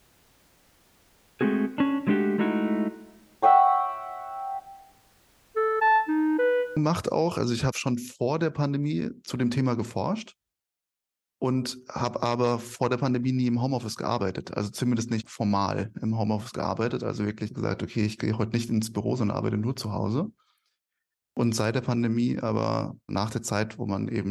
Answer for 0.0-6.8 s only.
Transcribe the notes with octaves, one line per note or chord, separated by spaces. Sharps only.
G#3 A3 C4 F#4 G#4
C#4 D4
F#3 G#3 A3 D4 F#4 G4
G#3 A3 D#4 E4 F#4
E5 F#5 G5 C#6
A4
A5
D#4
B4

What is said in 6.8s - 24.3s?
gemacht auch. Also ich habe schon vor der Pandemie zu dem Thema geforscht und habe aber vor der Pandemie nie im Homeoffice gearbeitet. Also zumindest nicht formal im Homeoffice gearbeitet. Also wirklich gesagt, okay, ich gehe heute nicht ins Büro, sondern arbeite nur zu Hause. Und seit der Pandemie, aber nach der Zeit, wo man eben